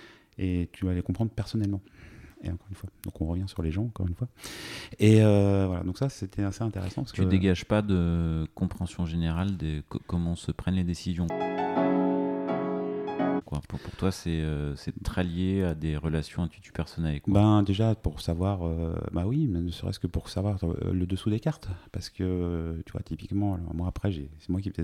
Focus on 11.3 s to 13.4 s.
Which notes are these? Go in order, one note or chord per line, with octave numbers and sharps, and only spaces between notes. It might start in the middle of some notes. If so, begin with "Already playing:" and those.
Already playing: C#3 F#3 C#4 E4 E5 G#5
E5 G#5
F#5 A5
C#3 F#3 C#4 E4 E5 G#5
C#3 F#3 C#4 E4
G#5
C#3 F#3 C#4 E4 D#5 F#5